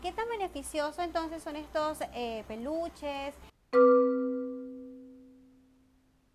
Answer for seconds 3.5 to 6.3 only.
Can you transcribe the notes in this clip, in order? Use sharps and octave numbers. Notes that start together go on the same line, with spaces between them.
C4 B4 D6 F6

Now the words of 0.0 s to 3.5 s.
¿Qué tan beneficioso entonces son estos eh, peluches?